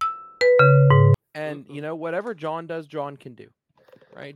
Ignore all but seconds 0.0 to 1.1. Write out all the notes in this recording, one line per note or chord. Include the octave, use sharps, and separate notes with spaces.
E6
B4
C#3
G#2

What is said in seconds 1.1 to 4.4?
And mm-hmm. you know, whatever John does, John can do. right?